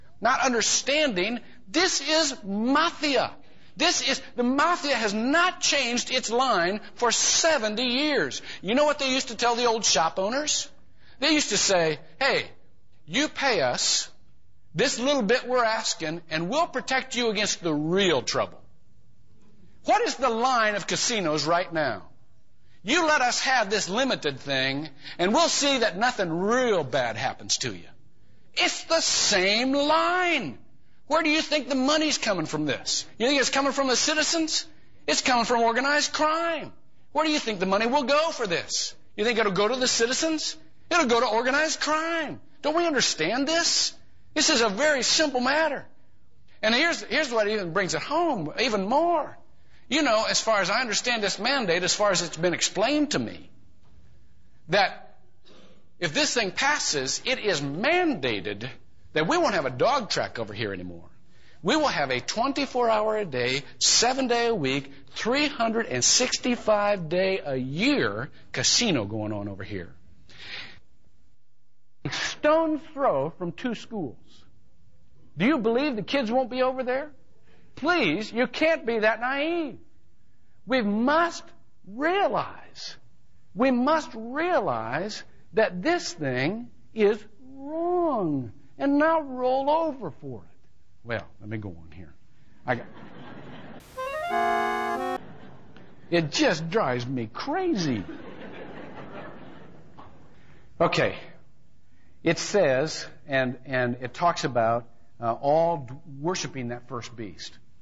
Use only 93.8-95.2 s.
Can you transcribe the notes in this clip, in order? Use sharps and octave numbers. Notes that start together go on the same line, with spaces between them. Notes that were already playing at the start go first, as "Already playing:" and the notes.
C5
C#5
D#5
F5
A#3 F4 G#4 F#5
C4 F#4